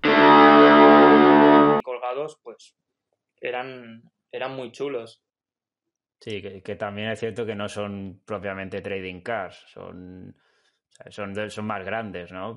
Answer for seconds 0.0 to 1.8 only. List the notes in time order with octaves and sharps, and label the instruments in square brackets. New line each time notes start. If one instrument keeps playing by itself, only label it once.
[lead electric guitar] D3 A3